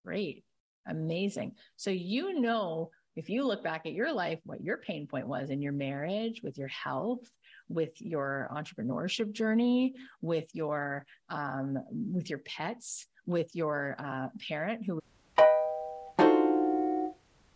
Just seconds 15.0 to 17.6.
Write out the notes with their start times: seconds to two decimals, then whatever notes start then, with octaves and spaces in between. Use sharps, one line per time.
15.38 B4 D#5 G5 B5
16.19 D4 D#4 F4 F#4 A4 C5